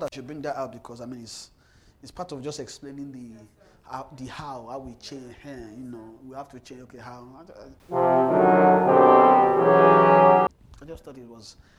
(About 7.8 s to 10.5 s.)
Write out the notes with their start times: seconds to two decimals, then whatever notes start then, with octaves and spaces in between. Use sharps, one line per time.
7.91 C3 F3
8.29 F#2 A2 D3 D#3 F#3
8.86 F#2 B2 D3 C4 G4
9.57 B1 E3 F#3 C#4 G4 G#4